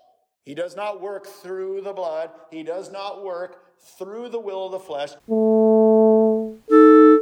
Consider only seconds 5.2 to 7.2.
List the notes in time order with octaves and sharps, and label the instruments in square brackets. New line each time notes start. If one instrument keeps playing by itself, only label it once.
[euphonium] A3
[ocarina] D#4 [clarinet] A4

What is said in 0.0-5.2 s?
He does not work through the blood. He does not work through the will of the flesh.